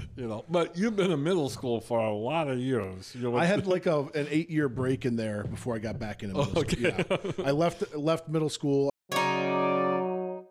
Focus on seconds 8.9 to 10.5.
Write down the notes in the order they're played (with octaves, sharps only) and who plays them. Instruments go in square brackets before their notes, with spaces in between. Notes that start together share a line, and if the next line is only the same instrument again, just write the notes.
[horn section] C#3 D5 [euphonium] F#3 [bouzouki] D#4 C#5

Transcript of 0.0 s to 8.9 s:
You know, but you've been in middle school for a lot of years. You know, I had like a, an eight year break in there before I got back into middle school. Yeah. I left left middle school.